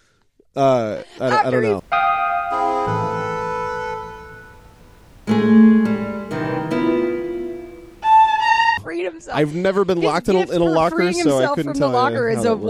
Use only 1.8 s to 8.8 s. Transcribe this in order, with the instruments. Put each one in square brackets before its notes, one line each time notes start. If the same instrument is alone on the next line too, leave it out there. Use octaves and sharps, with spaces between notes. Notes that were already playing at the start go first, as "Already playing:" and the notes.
[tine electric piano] F5 G5 D#6
[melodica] C4 E4 G#4
[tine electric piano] A1 [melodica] A4 B4
[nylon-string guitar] G#3 A3 G#4
G3
C3 D#3 E3
B3 E4 F4
[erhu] A5
A#5